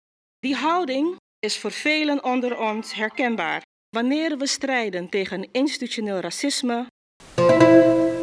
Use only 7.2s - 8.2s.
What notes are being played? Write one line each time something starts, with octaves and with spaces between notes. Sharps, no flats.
F3
E4
E4